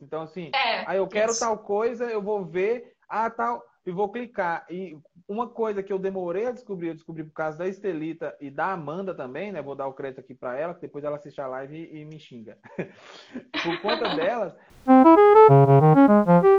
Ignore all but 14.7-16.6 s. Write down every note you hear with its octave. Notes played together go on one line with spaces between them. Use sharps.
C4
E4
G#4
A4
C#3
C#3
D#3
C#4
G#3
F3
G4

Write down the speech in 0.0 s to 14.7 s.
Então, assim, é, aí eu quero isso. tal coisa, eu vou ver, ah, tal e vou clicar. E uma coisa que eu demorei a descobrir, eu descobri por causa da Estelita e da Amanda também, né? Vou dar o crédito aqui para ela, que depois ela assiste a live e, e me xinga. por conta delas,